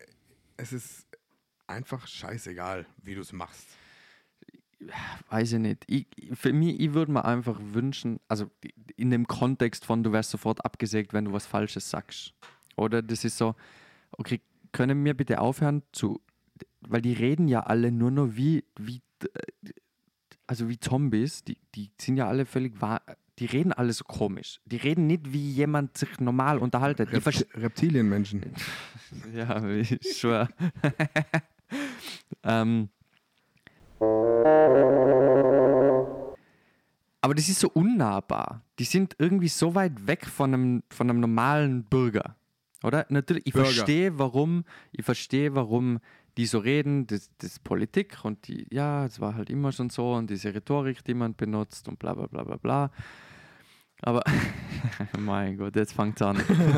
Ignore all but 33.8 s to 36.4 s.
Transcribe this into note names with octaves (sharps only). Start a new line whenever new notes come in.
A2
A#2
D#3
C3
C#3
C3
C#3
C3
C#3
C3
C#3
C3
C#3
C3
C#3
C3
C#3
C3
C#3
C3